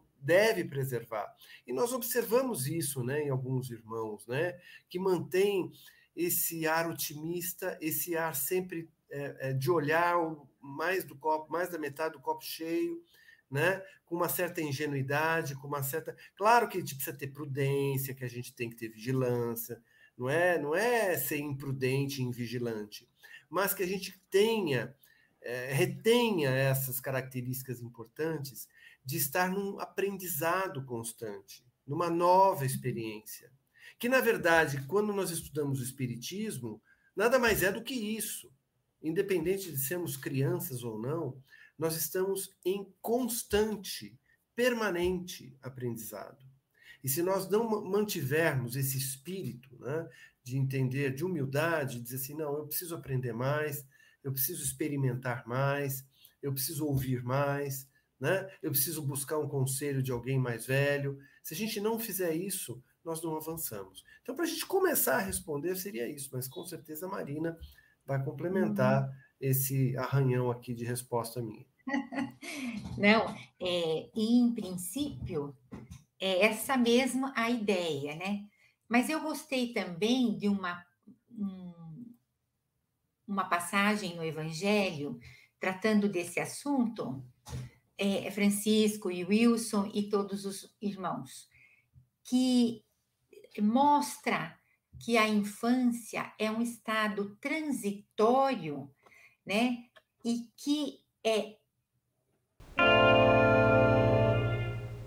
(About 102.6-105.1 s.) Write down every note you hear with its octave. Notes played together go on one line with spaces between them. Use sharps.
A#1 G#2 A3 C4 D4 F4 D5